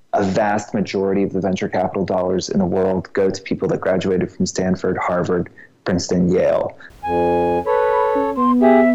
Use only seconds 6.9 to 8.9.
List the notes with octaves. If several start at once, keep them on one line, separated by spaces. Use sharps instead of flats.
F2 G#5
A4 B4 C#5 B5
C#4
B3 C6
G4 G#4 E5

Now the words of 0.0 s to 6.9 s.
a vast majority of the venture capital dollars in the world go to people that graduated from Stanford, Harvard, Princeton, Yale.